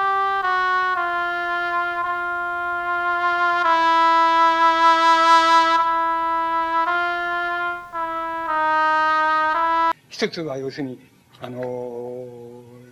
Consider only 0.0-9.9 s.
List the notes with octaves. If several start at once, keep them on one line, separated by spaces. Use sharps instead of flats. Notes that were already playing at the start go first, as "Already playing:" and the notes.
Already playing: G4
F#4
F4
F4
E4
E4
F4
E4
D#4
E4